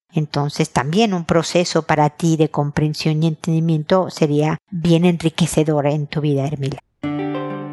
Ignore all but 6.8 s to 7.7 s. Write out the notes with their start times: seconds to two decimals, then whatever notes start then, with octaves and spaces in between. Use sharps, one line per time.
7.03 D3 D4
7.19 G4
7.35 C5
7.50 G3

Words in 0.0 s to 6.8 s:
Entonces también un proceso para ti de comprensión y entendimiento sería bien enriquecedor en tu vida, Hermila.